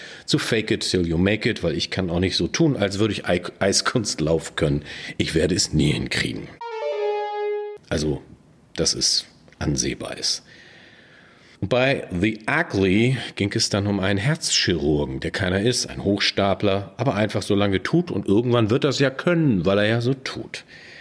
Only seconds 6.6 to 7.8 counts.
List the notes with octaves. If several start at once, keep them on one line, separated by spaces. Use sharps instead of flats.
A#4
A4
D5
G#4